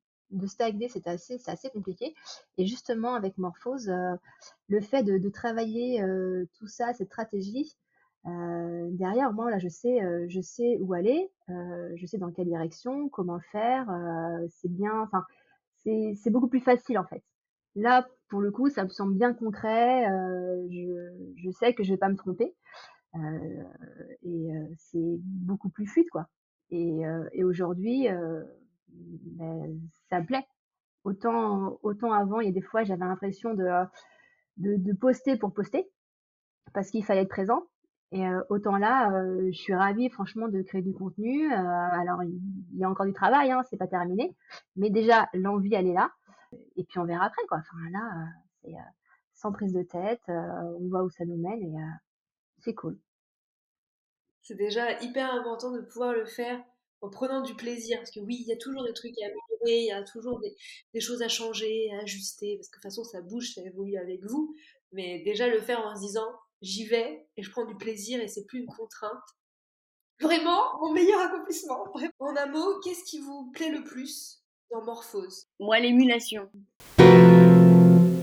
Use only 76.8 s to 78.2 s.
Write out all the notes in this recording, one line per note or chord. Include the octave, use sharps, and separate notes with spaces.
C3 F3 A3 F#4 A#4 B4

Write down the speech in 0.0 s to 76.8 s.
de stagner, c'est assez, c'est assez compliqué. Et justement, avec Morphose, euh, le fait de, de travailler euh, tout ça, cette stratégie, euh, derrière, moi, là, je sais, je sais où aller, je sais dans quelle direction, comment le faire. c'est bien, enfin, c'est beaucoup plus facile en fait. Là, pour le coup, ça me semble bien concret. Euh, je, sais que je vais pas me tromper. Euh, et euh, c'est beaucoup plus fluide, quoi. Et, et aujourd'hui, ben, ça me plaît. Autant, autant avant, il y a des fois, j'avais l'impression de, de, de, poster pour poster, parce qu'il fallait être présent. Et autant là, je suis ravie, franchement, de créer du contenu. alors, il y a encore du travail, hein, c'est pas terminé, mais déjà l'envie, elle est là. Et puis on verra après, quoi. Enfin là, c'est sans prise de tête, on voit où ça nous mène et c'est cool. C'est déjà hyper important de pouvoir le faire en prenant du plaisir. Parce que oui, il y a toujours des trucs à améliorer, il y a toujours des, des, choses à changer, à ajuster, parce que de toute façon, ça bouge, ça évolue avec vous. Mais déjà le faire en se disant, j'y vais et je prends du plaisir et c'est plus une contrainte. Vraiment, mon meilleur accomplissement. En un mot, qu'est-ce qui vous plaît le plus? Dans Morphose Moi, l'émulation.